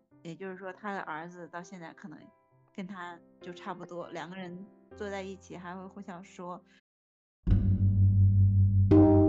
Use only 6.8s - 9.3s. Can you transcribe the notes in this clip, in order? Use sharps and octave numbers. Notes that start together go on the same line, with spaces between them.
F#1 G2
D#4 G4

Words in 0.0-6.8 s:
也就是说，他的儿子到现在可能跟他就差不多，两个人坐在一起还会互相说